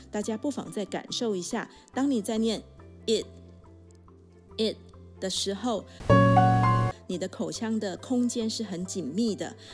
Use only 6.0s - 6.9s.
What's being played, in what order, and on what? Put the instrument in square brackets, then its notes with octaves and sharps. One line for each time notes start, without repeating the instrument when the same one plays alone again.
[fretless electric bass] A#2 F#3 C#4 [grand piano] C#5
[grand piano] F#5
C6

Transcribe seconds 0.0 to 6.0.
大家不妨再感受一下，当你在念 it it 的时候，